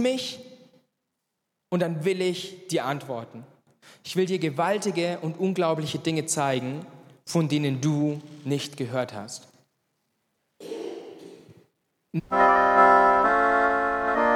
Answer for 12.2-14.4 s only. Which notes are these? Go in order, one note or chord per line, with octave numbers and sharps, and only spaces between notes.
G3 C4 F4 E5
D#5
D5
D#5
E5
A3 C#4 F4 E5
E5
E5
A#3 D4 F4 D#5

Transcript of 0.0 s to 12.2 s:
mich und dann will ich dir antworten. Ich will dir gewaltige und unglaubliche Dinge zeigen, von denen du nicht gehört hast. In